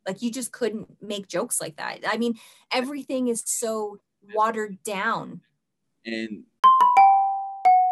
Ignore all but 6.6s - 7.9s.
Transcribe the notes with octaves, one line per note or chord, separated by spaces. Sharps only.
C6
B5
G5
F#5